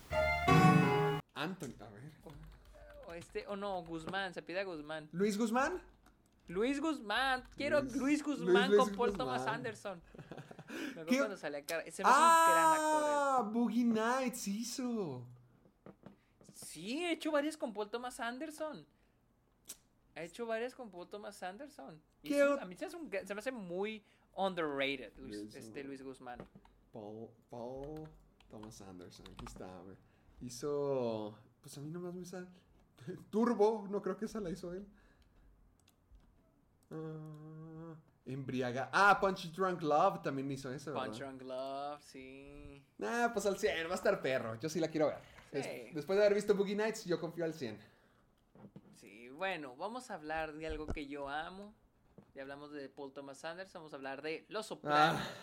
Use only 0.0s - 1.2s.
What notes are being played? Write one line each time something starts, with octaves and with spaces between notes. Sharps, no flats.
D2 D#5 F5 A5
G#2 C3 D#3 E3 F#3 F#4 A4 A#4
D#3 D4 G#4 B5 F6 F#6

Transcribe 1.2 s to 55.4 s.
Anthony, a ver. O este, o no, Guzmán, se pide Guzmán. Luis Guzmán. Luis Guzmán, quiero Luis- Luis, Guzmán Luis- con Luis Paul Guzmán. Thomas Anderson. Me acuerdo cuando salía cara. Se me hace un gran actor. Ah, Boogie Nights hizo. Sí, he hecho varias con Paul Thomas Anderson. He hecho varias con Paul Thomas Anderson. Y ¿Qué sí, ot- a mí se, hace un- se me hace muy underrated Luis- Luis- este Luis Guzmán. Paul, Paul Thomas Anderson, aquí está, güey. Hizo. Pues a mí nomás me sale. Turbo, no creo que esa la hizo él. Ah, embriaga. Ah, Punch Drunk Love también hizo eso. ¿verdad? Punch Drunk Love, sí. Nah, pues al 100, va a estar perro. Yo sí la quiero ver. Sí. Des- después de haber visto Boogie Nights, yo confío al 100. Sí, bueno, vamos a hablar de algo que yo amo. Ya hablamos de Paul Thomas Anderson, vamos a hablar de Los Sopranos.